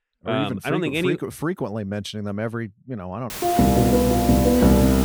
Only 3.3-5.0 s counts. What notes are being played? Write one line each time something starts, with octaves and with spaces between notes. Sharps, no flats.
F4
C2
B2
B3
F4
C2
B3
C2
C3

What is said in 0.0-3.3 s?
or um, I don't think any frequ- frequently mentioning them every, you know, I don't